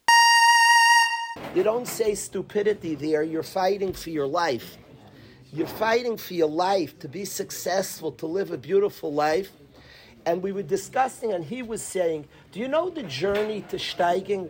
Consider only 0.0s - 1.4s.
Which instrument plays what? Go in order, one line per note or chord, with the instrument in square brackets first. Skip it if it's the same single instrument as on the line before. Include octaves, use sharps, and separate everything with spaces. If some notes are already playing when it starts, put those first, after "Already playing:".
[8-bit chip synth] A#5